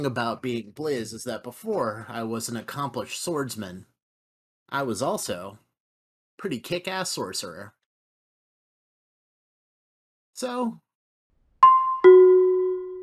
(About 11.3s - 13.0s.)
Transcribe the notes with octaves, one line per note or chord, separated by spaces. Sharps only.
C6
F#4